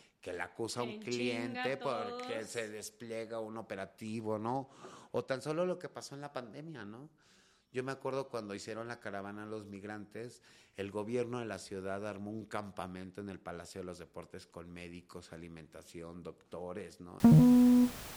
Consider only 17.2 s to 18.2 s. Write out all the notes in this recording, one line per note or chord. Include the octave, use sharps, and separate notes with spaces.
A#3
D#3
B3